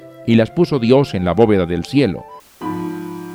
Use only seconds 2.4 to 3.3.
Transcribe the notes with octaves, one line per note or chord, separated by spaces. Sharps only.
G#2 F3 B5